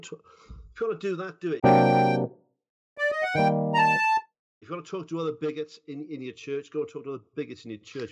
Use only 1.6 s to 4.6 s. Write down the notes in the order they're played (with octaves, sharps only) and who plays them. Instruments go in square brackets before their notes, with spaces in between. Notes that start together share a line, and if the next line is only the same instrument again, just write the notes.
[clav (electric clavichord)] C3 F#3 A#3 D4 G4 [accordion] G5
[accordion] D5
D#5
F#5
[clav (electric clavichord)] D#3 G3 A#3 [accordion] G5
[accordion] A#5
A5